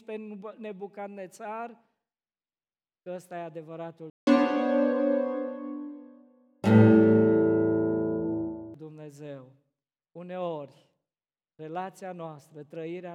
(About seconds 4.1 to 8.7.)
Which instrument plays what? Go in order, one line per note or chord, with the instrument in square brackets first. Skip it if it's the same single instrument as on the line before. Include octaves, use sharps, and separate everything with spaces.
[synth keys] B3 D4 C5 C#5
[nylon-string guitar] E2 A2 G3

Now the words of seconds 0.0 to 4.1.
pe Nebucadnețar că ăsta e adevăratul